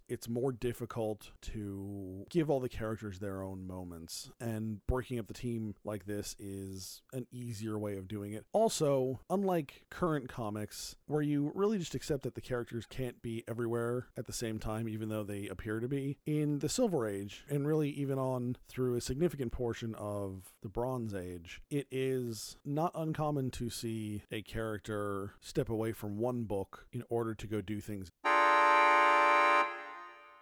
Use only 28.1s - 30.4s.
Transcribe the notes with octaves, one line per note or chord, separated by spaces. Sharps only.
D4 F4 G#4 A4 G5 A#5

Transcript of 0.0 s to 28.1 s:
It's more difficult to give all the characters their own moments, and breaking up the team like this is an easier way of doing it. Also, unlike current comics, where you really just accept that the characters can't be everywhere at the same time, even though they appear to be, in the Silver Age, and really even on through a significant portion of the Bronze Age, it is not uncommon to see a character step away from one book in order to go do things